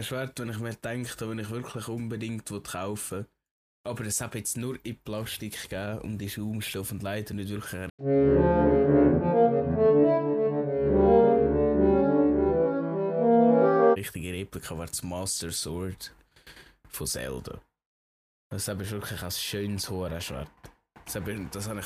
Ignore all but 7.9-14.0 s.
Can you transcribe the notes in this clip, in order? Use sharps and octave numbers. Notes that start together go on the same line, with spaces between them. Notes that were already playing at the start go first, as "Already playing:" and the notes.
C#3
D2
F3
D2
C#3
D2
C#3
E2
F3
A#3
C#3
E2
A3
D3
E4
D3
A3
D3
C#3
D2
G3
A#3
C#3
D2
D3
D2
G3
C#4
D3
D2
G3
E3
C#4
E3
G3
E3
A#3
E3
C#4
G4
A#3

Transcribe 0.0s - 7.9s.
Schwert, das ich mir gedacht habe, wenn ich wirklich unbedingt kaufen will, aber es hat jetzt nur in Plastik gegeben und in Schaumstoff und leider nicht wirklich eine